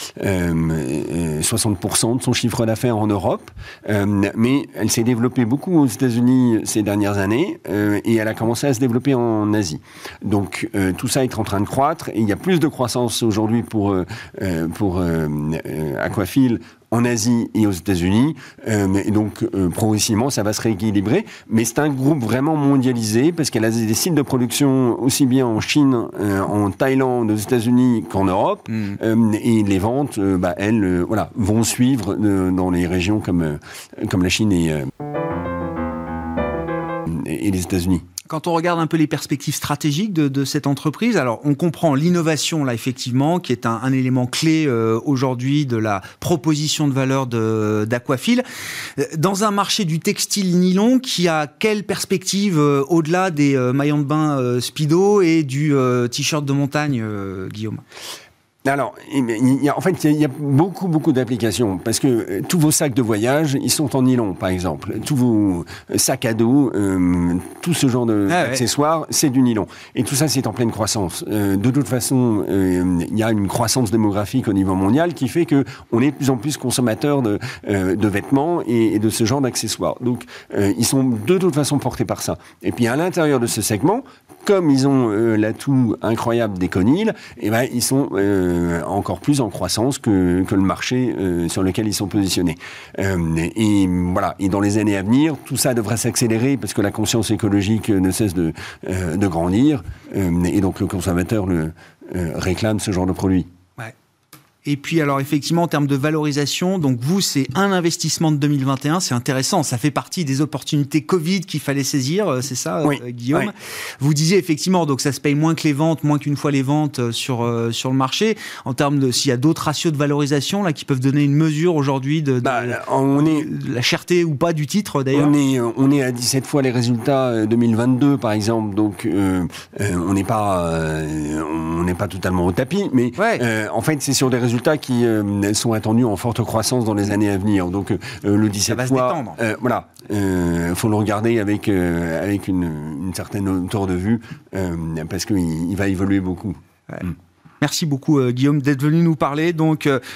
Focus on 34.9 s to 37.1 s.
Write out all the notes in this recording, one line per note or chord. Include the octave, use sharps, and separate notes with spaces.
D3
E3 B4 D5
F2
F2 C5
E3
E2 C5
E2
E2
E2
D2 B4 D5
E3
E3 C5
B4
E3
C5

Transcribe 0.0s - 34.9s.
60% de son chiffre d'affaires en Europe, mais elle s'est développée beaucoup aux États-Unis ces dernières années, et elle a commencé à se développer en Asie. Donc, tout ça est en train de croître. Et il y a plus de croissance aujourd'hui pour, euh, euh, pour euh, Aquafil en Asie et aux États-Unis. et donc, progressivement, ça va se rééquilibrer. Mais c'est un groupe vraiment mondialisé parce qu'elle a des sites de production aussi bien en Chine, en Thaïlande, aux États-Unis qu'en Europe. Mm. et les ventes, bah, elles, voilà, vont suivre dans les régions comme, comme la Chine et,